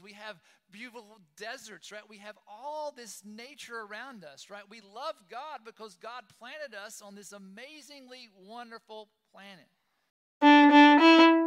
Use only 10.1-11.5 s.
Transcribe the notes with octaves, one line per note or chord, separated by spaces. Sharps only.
D4
D4
E4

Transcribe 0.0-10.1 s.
We have beautiful deserts, right? We have all this nature around us, right? We love God because God planted us on this amazingly wonderful planet.